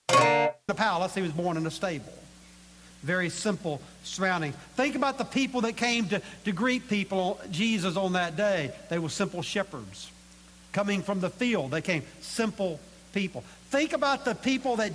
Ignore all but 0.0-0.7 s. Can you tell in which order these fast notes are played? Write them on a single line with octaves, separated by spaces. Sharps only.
F3 C#4 D3 A#3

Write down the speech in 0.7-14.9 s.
a palace, he was born in a stable. Very simple surroundings. Think about the people that came to, to greet people, Jesus, on that day. They were simple shepherds. Coming from the field, they came simple people. Think about the people that